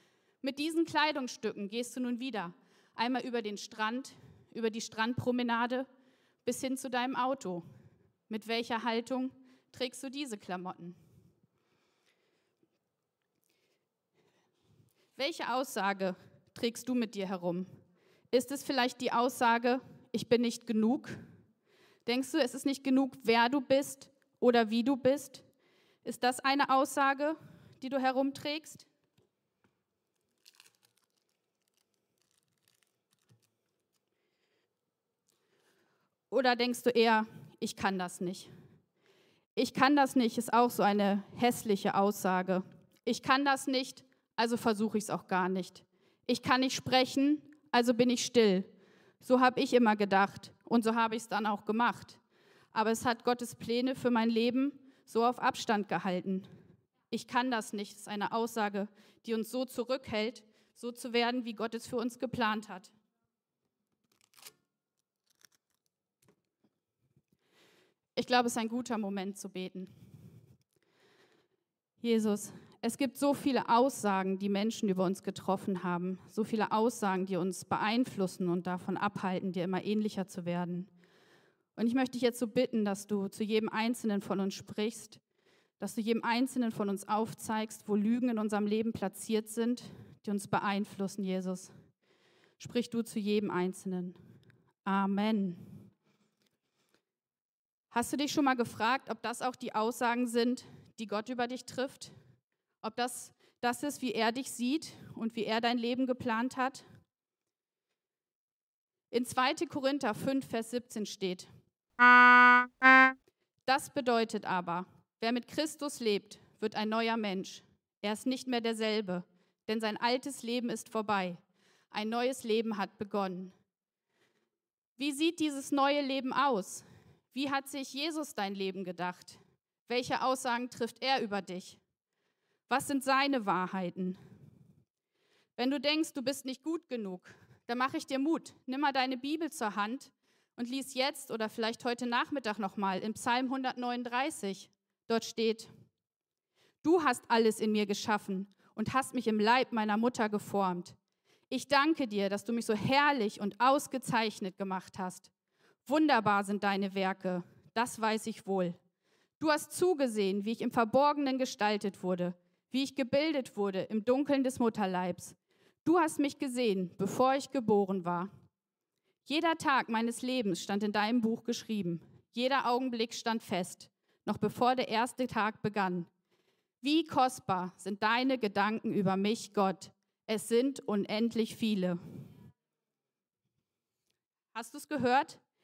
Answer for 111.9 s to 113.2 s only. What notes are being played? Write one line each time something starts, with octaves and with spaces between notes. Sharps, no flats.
B3
C4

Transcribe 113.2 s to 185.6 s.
das bedeutet aber, wer mit Christus lebt, wird ein neuer Mensch. Er ist nicht mehr derselbe, denn sein altes Leben ist vorbei. Ein neues Leben hat begonnen. Wie sieht dieses neue Leben aus? Wie hat sich Jesus dein Leben gedacht? Welche Aussagen trifft er über dich? Was sind seine Wahrheiten? Wenn du denkst, du bist nicht gut genug, dann mache ich dir Mut. Nimm mal deine Bibel zur Hand und lies jetzt oder vielleicht heute Nachmittag nochmal im Psalm 139. Dort steht, du hast alles in mir geschaffen und hast mich im Leib meiner Mutter geformt. Ich danke dir, dass du mich so herrlich und ausgezeichnet gemacht hast. Wunderbar sind deine Werke, das weiß ich wohl. Du hast zugesehen, wie ich im Verborgenen gestaltet wurde, wie ich gebildet wurde im Dunkeln des Mutterleibs. Du hast mich gesehen, bevor ich geboren war. Jeder Tag meines Lebens stand in deinem Buch geschrieben. Jeder Augenblick stand fest, noch bevor der erste Tag begann. Wie kostbar sind deine Gedanken über mich, Gott. Es sind unendlich viele. Hast du es gehört?